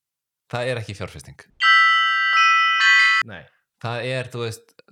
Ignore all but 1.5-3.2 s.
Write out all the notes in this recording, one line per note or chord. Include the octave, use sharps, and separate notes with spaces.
E6 G6 B6 F7 G7
E6 D#7
C#6 G6 A6 B6 F#7 G7
C7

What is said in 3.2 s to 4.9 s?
Nei, það er, þú veist,